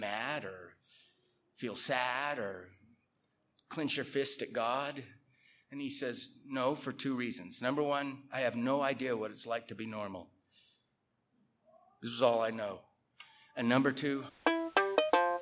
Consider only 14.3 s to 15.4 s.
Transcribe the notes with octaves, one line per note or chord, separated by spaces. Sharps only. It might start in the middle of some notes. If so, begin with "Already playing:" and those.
E4
G3
D#5
F3